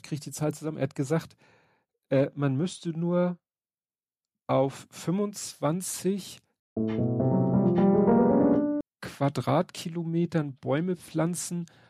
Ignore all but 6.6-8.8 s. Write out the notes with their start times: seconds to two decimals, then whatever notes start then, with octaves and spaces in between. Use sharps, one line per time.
6.76 A2
6.98 B2
7.20 C3
7.31 F#3
7.53 G3
7.63 F3
7.78 G3
7.93 G#3
8.07 A#3
8.18 B3
8.29 C#4
8.40 D4